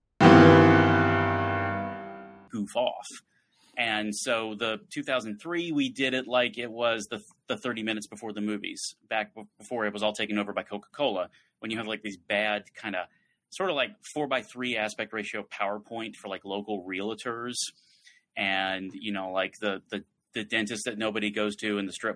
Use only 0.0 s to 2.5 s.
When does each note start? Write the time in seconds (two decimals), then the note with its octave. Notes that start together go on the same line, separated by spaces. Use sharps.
0.21 G2 D#3 E3 B3 C4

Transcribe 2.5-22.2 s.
goof off. And so the 2003, we did it like it was the, the 30 minutes before the movies, back before it was all taken over by Coca Cola, when you have like these bad kind of sort of like four by three aspect ratio PowerPoint for like local realtors and, you know, like the, the, the dentist that nobody goes to and the strip